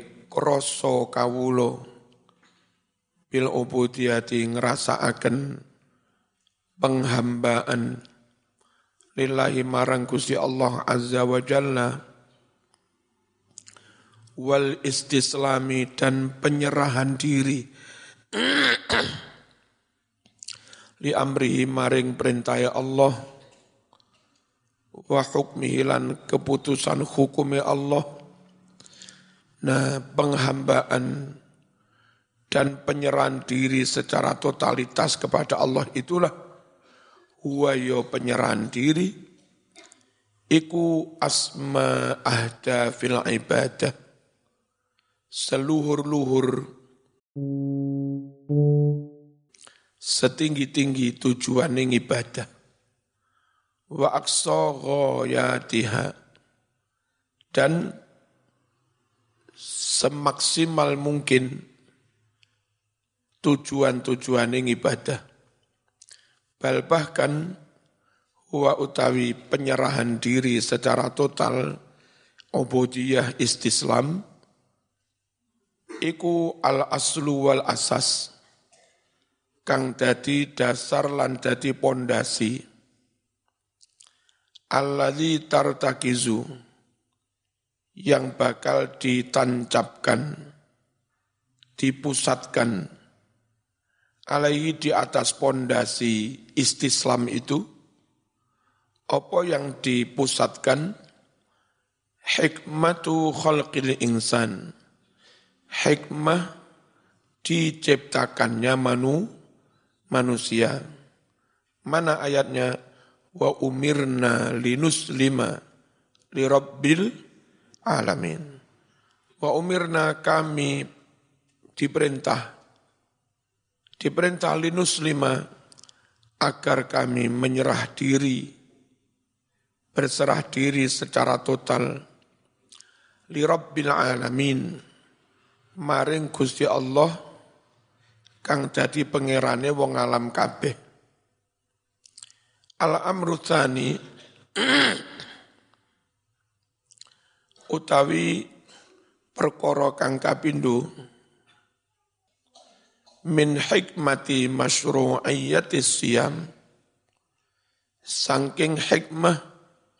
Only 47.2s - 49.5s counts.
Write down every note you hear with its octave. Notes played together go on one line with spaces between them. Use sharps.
C#3
D3